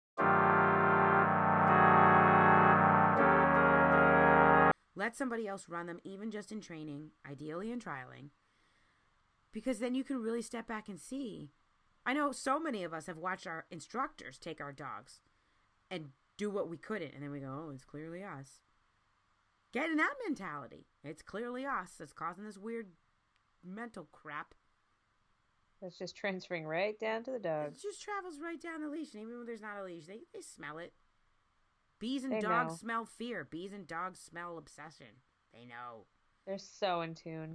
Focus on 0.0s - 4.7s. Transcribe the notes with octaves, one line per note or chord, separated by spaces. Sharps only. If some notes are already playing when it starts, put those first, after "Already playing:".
G2 D#3 F#3 A3 F4 G4
F#4 G#4
D#2 D#3 F#3 A#3 C#4 G4 A4
G#4 A#4
G#4 A#4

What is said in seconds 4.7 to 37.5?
let somebody else run them, even just in training, ideally in trialing, because then you can really step back and see I know so many of us have watched our instructors take our dogs and do what we couldn't, and then we go, oh, it's clearly us. Get in that mentality. It's clearly us that's causing this weird mental crap. That's just transferring right down to the dog. It just travels right down the leash, and even when there's not a leash, they, they smell it. Bees and they dogs know. smell fear. Bees and dogs smell obsession. They know. They're so in tune.